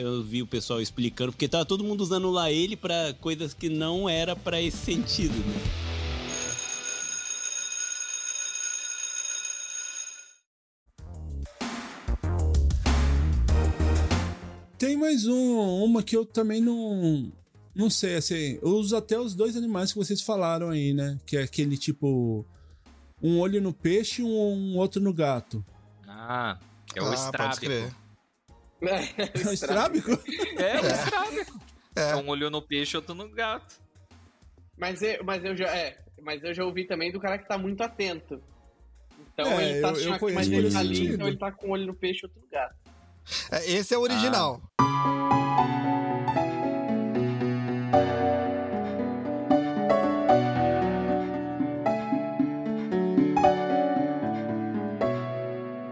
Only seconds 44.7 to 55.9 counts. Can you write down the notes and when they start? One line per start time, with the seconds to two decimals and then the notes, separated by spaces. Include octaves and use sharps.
44.79 C#3 B5 D6
45.05 C#4
45.31 C#3 G#5 B5
45.58 B2 F#5 A5
45.84 C#4
46.10 B2
46.28 A5
46.36 E3 E5 G#5
46.63 C#4
46.88 A3
47.15 B2
47.40 B2
47.68 B2
47.93 F#2 D5 F#5
48.20 F#2
48.45 F#2
48.73 G#3
48.99 B3
49.25 D4
49.50 D3 D5 F#5
49.76 G#3
49.90 C#5 E5
50.03 D4
50.29 B2 D5 F#5
50.55 E2
50.82 F#3
51.08 D4
51.34 D4
51.60 D3
51.86 A3 E5 G#5
52.12 D3
52.39 D3
52.66 A3
52.92 F#3
53.17 D3
53.37 G#5
53.43 F#3 D5 F#5
53.70 C#4
53.96 D3
54.22 A2
54.49 A2
54.74 G#3
55.01 B2 C#5 E5